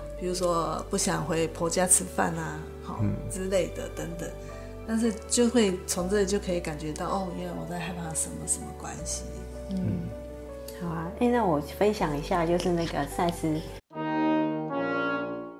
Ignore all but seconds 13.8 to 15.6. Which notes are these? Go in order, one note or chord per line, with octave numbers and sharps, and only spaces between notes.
D#2 D#3 D#4
A#1 A#2 C#4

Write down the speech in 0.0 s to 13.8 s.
比如说不想回婆家吃饭啊，好、嗯、之类的等等，但是就会从这里就可以感觉到，哦，原来我在害怕什么什么关系。嗯。好啊，哎，那我分享一下，就是那个赛斯